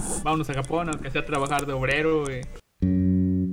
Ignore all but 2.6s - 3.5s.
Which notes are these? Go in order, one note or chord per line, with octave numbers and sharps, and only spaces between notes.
F#2